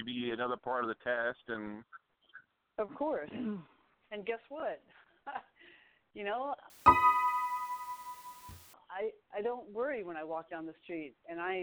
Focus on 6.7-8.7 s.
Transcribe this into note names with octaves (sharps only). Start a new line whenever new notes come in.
B5 D#6